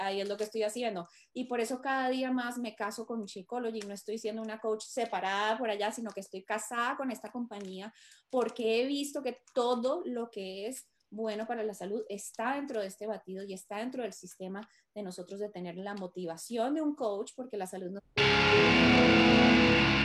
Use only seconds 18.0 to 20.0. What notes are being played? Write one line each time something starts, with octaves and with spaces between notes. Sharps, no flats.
C#2 F3 G#4
A2 E3 B3